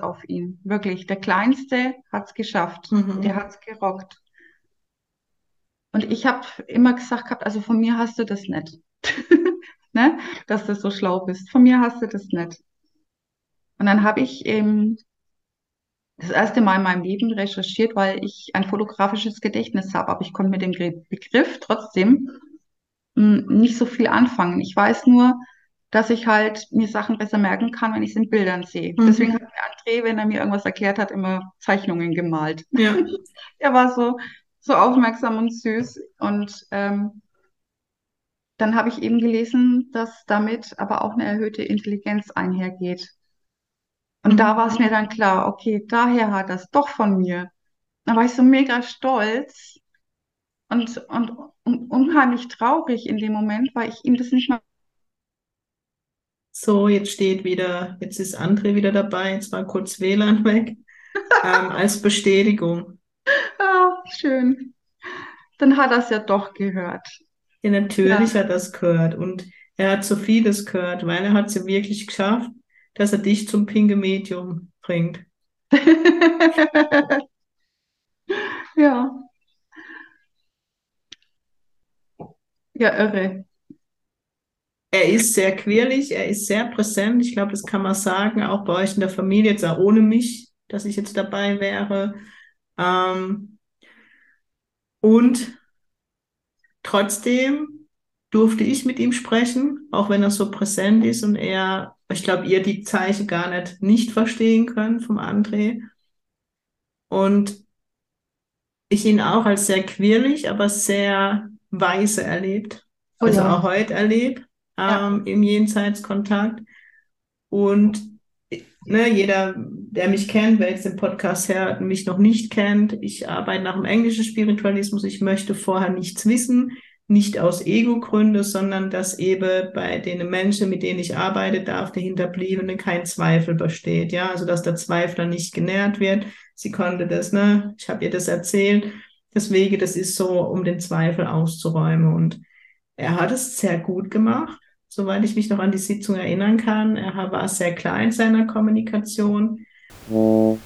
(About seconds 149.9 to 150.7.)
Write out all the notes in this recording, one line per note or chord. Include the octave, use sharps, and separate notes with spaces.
A2